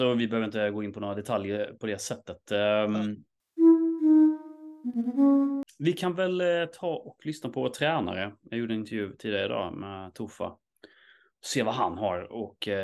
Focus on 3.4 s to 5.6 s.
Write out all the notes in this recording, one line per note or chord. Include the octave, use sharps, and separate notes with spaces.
E4
D#4
B3
A#3
B3
C#4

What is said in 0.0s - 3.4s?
Och vi behöver inte gå in på några detaljer på det sättet. Um,